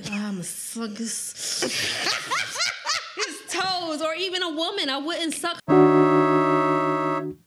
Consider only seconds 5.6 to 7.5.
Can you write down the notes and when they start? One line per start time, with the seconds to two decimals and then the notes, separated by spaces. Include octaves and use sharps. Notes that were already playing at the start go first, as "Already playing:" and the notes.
5.68 D#3 D4 D#4 F#4 C#5 E5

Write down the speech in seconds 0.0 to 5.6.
oh, I'm a suck his, his toes, or even a woman. I wouldn't suck